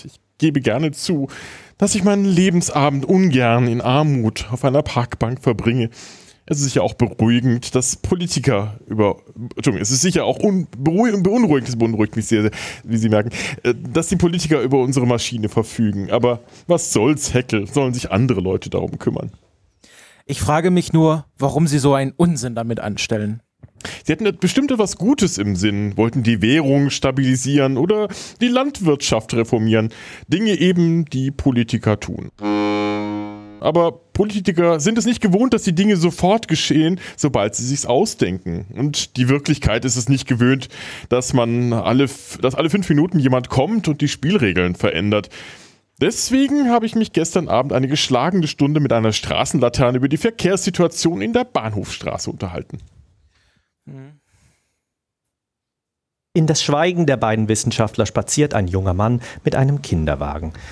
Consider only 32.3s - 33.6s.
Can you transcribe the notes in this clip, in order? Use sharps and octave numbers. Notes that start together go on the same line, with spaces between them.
G#2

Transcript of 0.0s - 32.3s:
Ich gebe gerne zu, dass ich meinen Lebensabend ungern in Armut auf einer Parkbank verbringe. Es ist sicher auch beruhigend, dass Politiker über, Entschuldigung, es ist sicher auch beunruhigend, es beunruhigt mich sehr, sehr, wie Sie merken, äh, dass die Politiker über unsere Maschine verfügen. Aber was soll's, Heckel, sollen sich andere Leute darum kümmern. Ich frage mich nur, warum Sie so einen Unsinn damit anstellen. Sie hatten bestimmt etwas Gutes im Sinn, wollten die Währung stabilisieren oder die Landwirtschaft reformieren. Dinge eben, die Politiker tun.